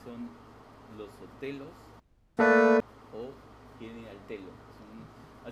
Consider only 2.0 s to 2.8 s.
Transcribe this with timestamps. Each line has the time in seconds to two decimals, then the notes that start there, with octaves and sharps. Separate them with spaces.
2.39 A3 A#3 A4 B4 D5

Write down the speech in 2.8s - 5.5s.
o ir al telo. Ha